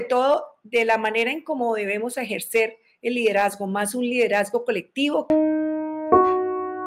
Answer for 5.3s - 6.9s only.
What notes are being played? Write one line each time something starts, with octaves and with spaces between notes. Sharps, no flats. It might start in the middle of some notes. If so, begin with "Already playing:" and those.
Already playing: D#4
F#4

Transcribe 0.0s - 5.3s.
todo de la manera en cómo debemos ejercer el liderazgo, más un liderazgo colectivo